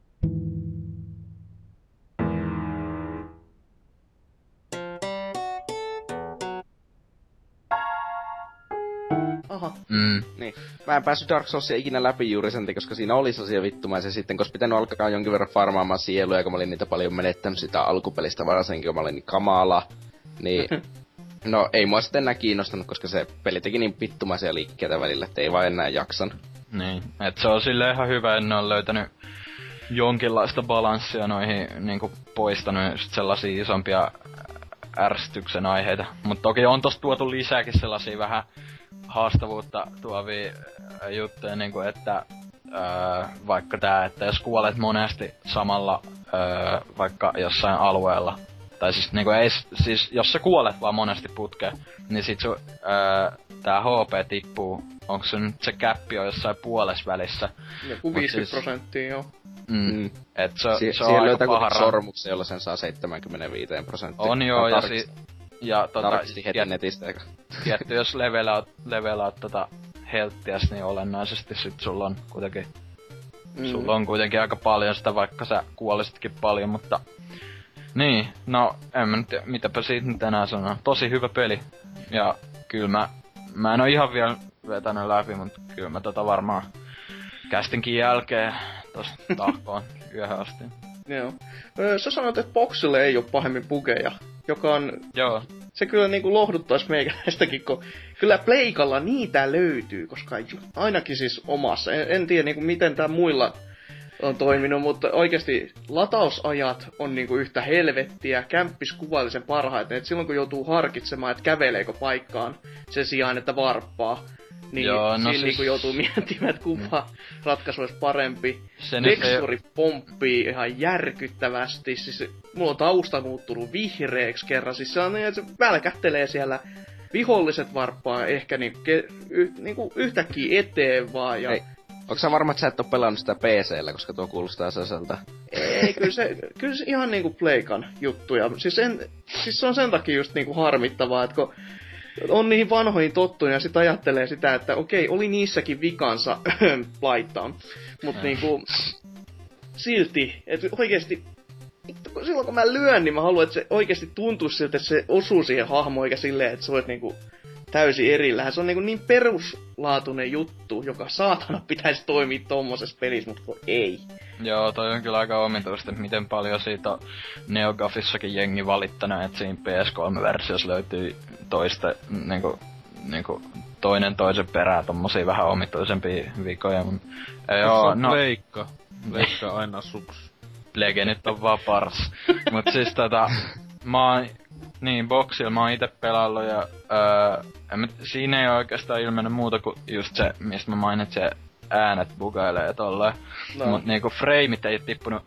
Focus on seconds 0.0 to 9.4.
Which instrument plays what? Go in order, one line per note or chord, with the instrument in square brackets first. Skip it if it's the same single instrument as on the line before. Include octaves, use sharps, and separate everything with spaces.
[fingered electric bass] E2 G#2 D#3 E3
[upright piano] E2 G#2 D#3
[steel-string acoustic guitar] F3
G3
F#4
A4
E2
F#3
[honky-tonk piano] F5 A5 A#5 C#6 F6 G#6
G#4
D#3 E4 F#5